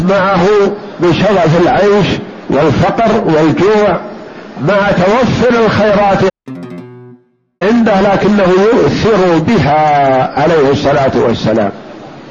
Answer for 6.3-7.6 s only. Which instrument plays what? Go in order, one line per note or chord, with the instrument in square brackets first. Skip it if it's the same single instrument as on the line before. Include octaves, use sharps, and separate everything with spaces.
[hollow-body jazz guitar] C3
F2
B2
F2
B2